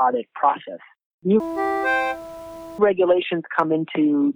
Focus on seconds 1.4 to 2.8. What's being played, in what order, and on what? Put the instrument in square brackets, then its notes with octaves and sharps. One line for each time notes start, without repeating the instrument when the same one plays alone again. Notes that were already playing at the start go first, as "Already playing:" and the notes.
Already playing: [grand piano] E4
[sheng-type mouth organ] G4
C5 G5